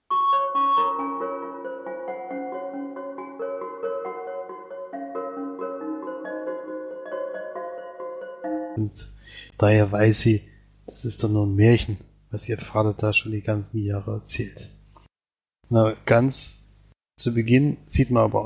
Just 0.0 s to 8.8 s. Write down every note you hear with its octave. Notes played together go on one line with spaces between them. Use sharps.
F#4 C#6
C#5
C#4 C#6
F4 A#4 C#5 A#5
C#4 G#5
F4 A#4 C#5
F4
C5
F4 G#5
C5 F#5
C#4 F#5
F#4 C#5
C#4
F#4 C#5
F#4 G#5
A#4 C#5
F#4
A#4 C#5
F#4 F#5
C#5
F#4
C#5
C#4 F5
F#4 A#4 C#5
C#4
F#4 A#4 C#5
D#4
F#4 C5
D#4 D#5
F#4 C5
F#4
C5
D#5
F#4 C#5
C5 D#5
F#4 F5
C5
F#4
C5
D#4 F5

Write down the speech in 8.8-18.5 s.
und daher weiß sie, das ist doch nur ein Märchen, was ihr Vater da schon die ganzen Jahre erzählt. Na, ganz zu Beginn sieht man aber